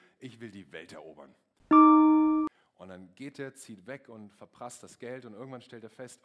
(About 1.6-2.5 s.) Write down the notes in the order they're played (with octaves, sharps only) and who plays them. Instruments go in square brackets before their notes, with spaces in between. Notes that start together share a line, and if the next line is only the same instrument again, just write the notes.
[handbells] D#4 D6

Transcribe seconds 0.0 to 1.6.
ich will die Welt erobern.